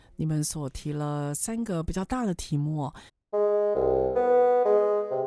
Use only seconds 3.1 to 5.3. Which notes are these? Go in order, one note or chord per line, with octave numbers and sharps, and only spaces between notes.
G#3
C2
B3
G#3
C3